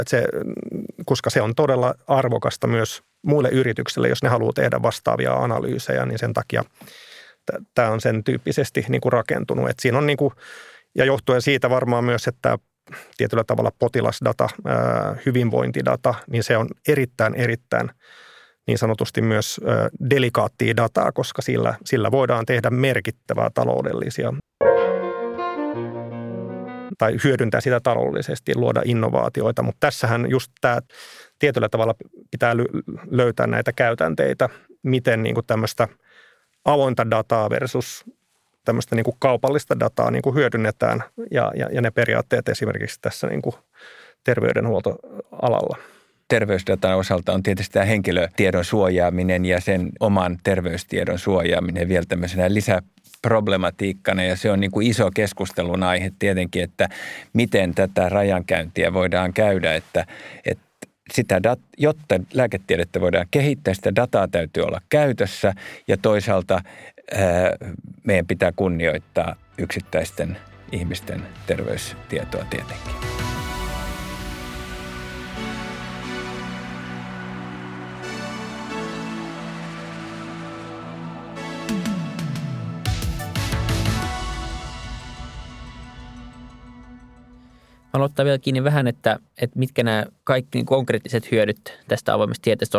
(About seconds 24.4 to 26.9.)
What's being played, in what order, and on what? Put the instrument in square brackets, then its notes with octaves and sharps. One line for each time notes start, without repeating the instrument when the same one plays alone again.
[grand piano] C#5
[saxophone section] F4 [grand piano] A#4 C5
[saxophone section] F#3
F4
A#3
F4
D4
A#2
A#2
A#2
F#3
B3
B3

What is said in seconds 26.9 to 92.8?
tai hyödyntää sitä taloudellisesti, luoda innovaatioita. Mutta tässähän just tämä tietyllä tavalla pitää löytää näitä käytänteitä, miten niin kuin tämmöistä avointa dataa versus tämmöistä niin kuin kaupallista dataa niin kuin hyödynnetään ja, ja, ja ne periaatteet esimerkiksi tässä niin kuin terveydenhuoltoalalla terveysdatan osalta on tietysti tämä henkilötiedon suojaaminen ja sen oman terveystiedon suojaaminen vielä tämmöisenä lisäproblematiikkana ja se on niin kuin iso keskustelun aihe tietenkin, että miten tätä rajankäyntiä voidaan käydä, että, että sitä dat, jotta lääketiedettä voidaan kehittää, sitä dataa täytyy olla käytössä ja toisaalta ää, meidän pitää kunnioittaa yksittäisten ihmisten terveystietoa tietenkin. Haluan ottaa vielä kiinni vähän, että, että mitkä nämä kaikki niin konkreettiset hyödyt tästä avoimesta tieteestä